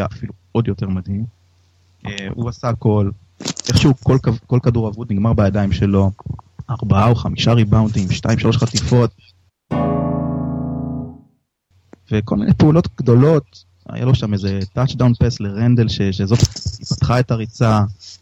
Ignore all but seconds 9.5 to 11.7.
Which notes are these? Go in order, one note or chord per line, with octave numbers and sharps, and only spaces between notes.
E2 A2 C#3 B3 D4